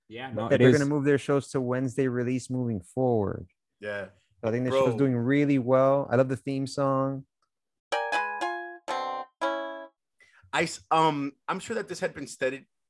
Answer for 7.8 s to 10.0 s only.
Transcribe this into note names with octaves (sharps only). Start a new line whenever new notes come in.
A#4 D5 G5 G#5
G#3 E4 B4 G#5
F4 G#5
B2 D3 C4
C#4 E4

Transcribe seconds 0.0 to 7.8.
Yeah, that they're going to move their shows to Wednesday release moving forward. yeah. So I think the Bro. show's doing really well. I love the theme song.